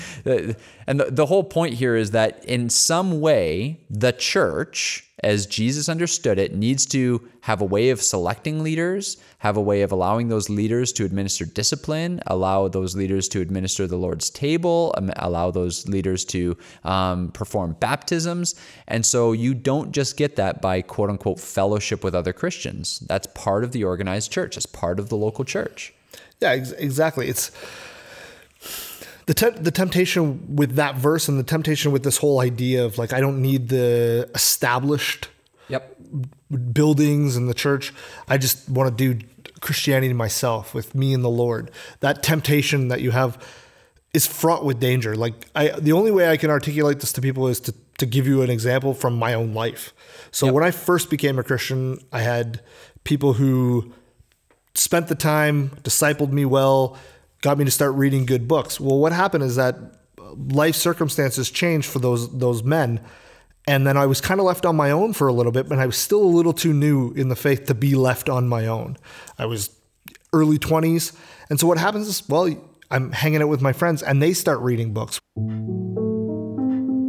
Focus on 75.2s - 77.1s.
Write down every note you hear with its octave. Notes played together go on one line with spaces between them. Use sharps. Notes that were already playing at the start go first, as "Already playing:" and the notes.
A2
F#3
A3
D#4
C4
C4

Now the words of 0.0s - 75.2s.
and the, the whole point here is that in some way, the church, as Jesus understood it, needs to have a way of selecting leaders, have a way of allowing those leaders to administer discipline, allow those leaders to administer the Lord's table, um, allow those leaders to um, perform baptisms. And so you don't just get that by quote unquote fellowship with other Christians. That's part of the organized church, that's part of the local church. Yeah, ex- exactly. It's the te- the temptation with that verse and the temptation with this whole idea of like I don't need the established Yep. buildings and the church. I just want to do Christianity myself with me and the Lord. That temptation that you have is fraught with danger. Like I, the only way I can articulate this to people is to to give you an example from my own life. So Yep. when I first became a Christian, I had people who spent the time, discipled me well, got me to start reading good books. Well, what happened is that life circumstances changed for those those men. And then I was kind of left on my own for a little bit, but I was still a little too new in the faith to be left on my own. I was early 20s. And so what happens is, well, I'm hanging out with my friends and they start reading books.